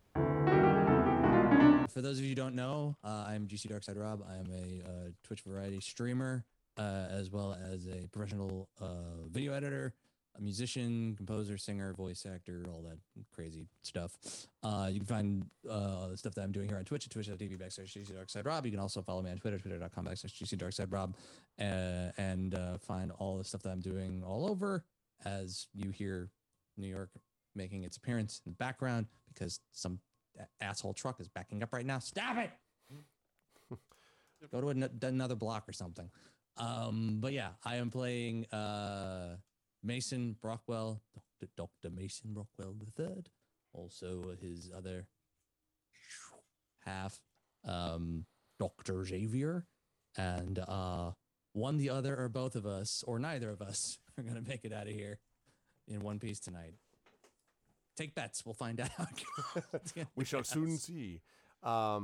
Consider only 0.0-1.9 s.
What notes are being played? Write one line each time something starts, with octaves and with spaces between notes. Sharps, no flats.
D2 C3 E3
F#4
F#2 D#3 G3 A#3 G4
G4
G#4
E2 C3 E3 A3 A4
G4
C2 B2 G#3 F#4
F4
C#4
C3 D4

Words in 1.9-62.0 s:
for those of you who don't know, uh, I'm GC Darkside Rob. I am a uh, Twitch variety streamer, uh, as well as a professional video editor, a musician, composer, singer, voice actor, all that crazy stuff. You can find the stuff that I'm doing here on Twitch at twitch.tv backslash GC Darkside Rob. You can also follow me on Twitter, twitter.com backslash GC Darkside Rob, and find all the stuff that I'm doing all over as you hear New York making its appearance in the background because some a- asshole truck is backing up right now. Stop it! Go to an- another block or something. Um, but yeah, I am playing uh, Mason Brockwell, Dr. Dr. Mason Brockwell the third. Also, his other half, um, Dr. Xavier, and uh, one, the other, or both of us, or neither of us are gonna make it out of here in one piece tonight. Take bets. We'll find out. We shall soon see. Um,